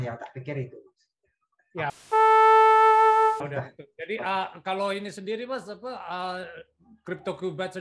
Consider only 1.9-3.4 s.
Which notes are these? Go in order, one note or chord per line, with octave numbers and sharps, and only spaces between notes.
A4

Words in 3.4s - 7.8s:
Aku udah. Jadi uh, kalau ini sendiri mas apa uh, CryptoCubite